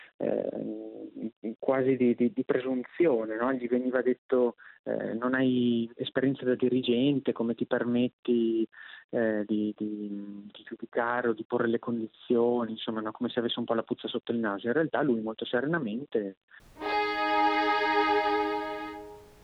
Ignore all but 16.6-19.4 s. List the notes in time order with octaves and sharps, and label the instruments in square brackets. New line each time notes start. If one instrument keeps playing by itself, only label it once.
[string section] D#4 G#4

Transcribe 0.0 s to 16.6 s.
eh, quasi di, presunzione, no? gli veniva detto eh, non hai esperienza da dirigente, come ti permetti eh, di, giudicare o di porre le condizioni, insomma no? come se avesse un po' la puzza sotto il naso. In realtà lui molto serenamente